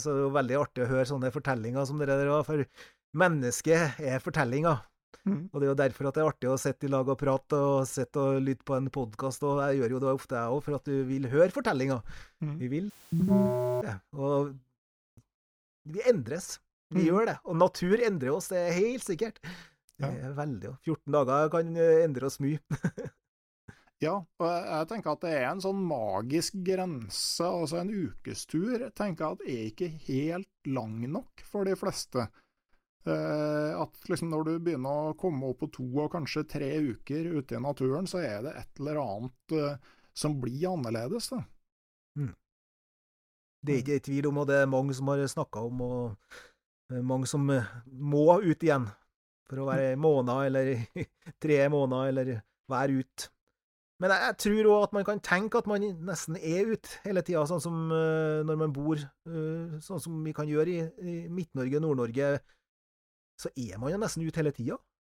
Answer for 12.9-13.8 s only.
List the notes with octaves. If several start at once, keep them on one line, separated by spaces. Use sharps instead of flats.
E3
F#3
B2 G3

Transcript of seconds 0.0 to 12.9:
og det veldig artig å høre sånne fortellinger som dere der for mennesket er fortellinger. Mm. Og det er jo derfor at det er artig å sitte i lag og prate og sitte og lytte på en podkast, og jeg gjør jo det ofte jeg òg, for at du vil høre fortellinga. Mm. Vi vil